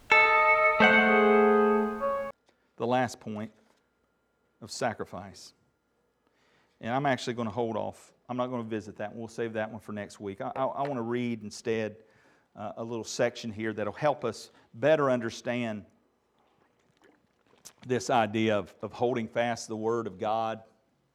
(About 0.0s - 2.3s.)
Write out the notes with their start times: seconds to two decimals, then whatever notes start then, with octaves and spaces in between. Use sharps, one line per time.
0.12 A4 D#5
0.80 A3 C5 F#5
1.08 G#4
2.01 C#5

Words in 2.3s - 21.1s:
the last point of sacrifice. And I'm actually going to hold off. I'm not going to visit that one. We'll save that one for next week. I, I, I want to read instead uh, a little section here that'll help us better understand this idea of, of holding fast the Word of God,